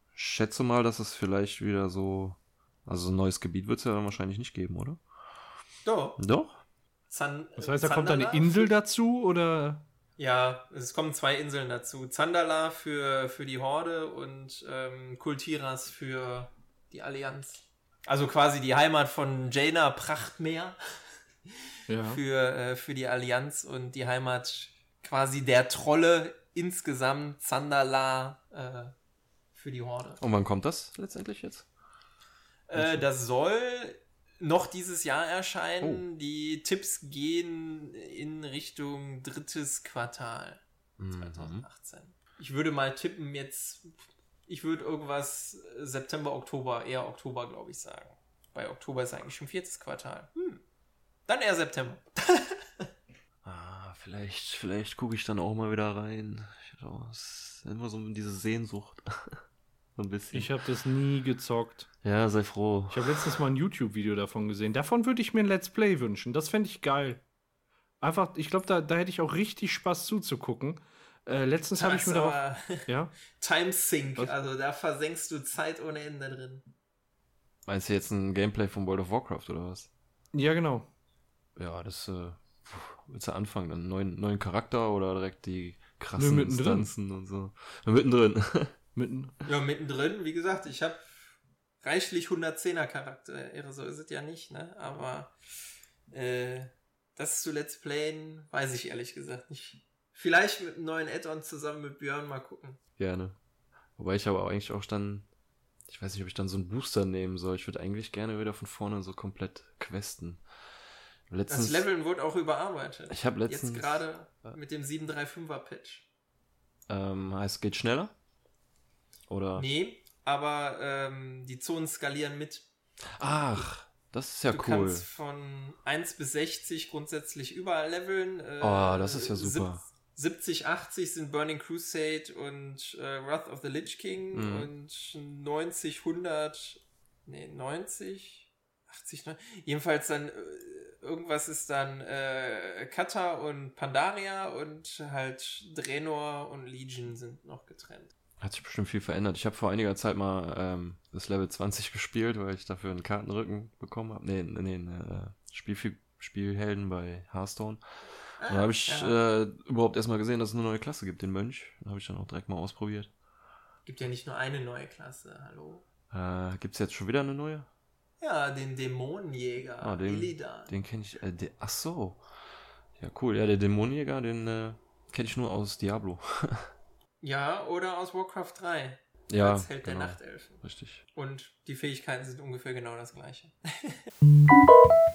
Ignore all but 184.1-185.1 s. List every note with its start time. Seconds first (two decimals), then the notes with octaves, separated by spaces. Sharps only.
184.22 D3
184.48 C#4 D4 F#5 B5 B6
184.68 A#4 B4 D#5 E5 B5 C6
184.90 E5